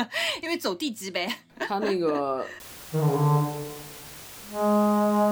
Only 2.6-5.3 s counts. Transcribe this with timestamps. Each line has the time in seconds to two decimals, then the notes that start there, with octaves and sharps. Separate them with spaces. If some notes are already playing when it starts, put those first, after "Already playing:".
2.93 D#3
3.01 D3
3.07 C#3
3.14 D3
4.46 G#3